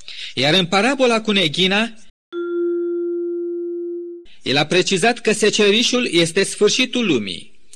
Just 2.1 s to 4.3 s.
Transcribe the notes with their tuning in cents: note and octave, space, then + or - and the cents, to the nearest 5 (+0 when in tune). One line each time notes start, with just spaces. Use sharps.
F4 -15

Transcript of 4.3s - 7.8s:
el a precizat că secerișul este sfârșitul lumii.